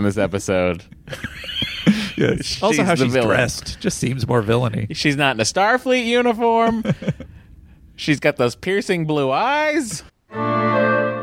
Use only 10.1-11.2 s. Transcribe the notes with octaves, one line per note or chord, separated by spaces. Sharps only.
A#2 A3 D4 A4
C5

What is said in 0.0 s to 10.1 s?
this episode. Yes. Also, how the she's villain. dressed just seems more villainy. She's not in a Starfleet uniform. she's got those piercing blue eyes.